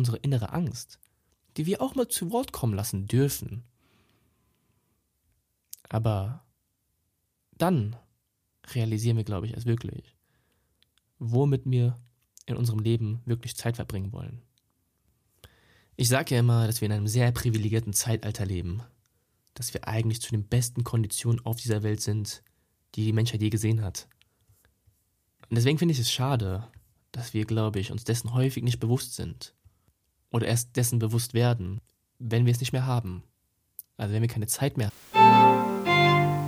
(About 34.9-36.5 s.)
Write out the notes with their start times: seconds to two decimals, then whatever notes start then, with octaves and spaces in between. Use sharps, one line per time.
35.15 A#2 G3 C4 A4
35.85 G1 G2 D3 G3 F4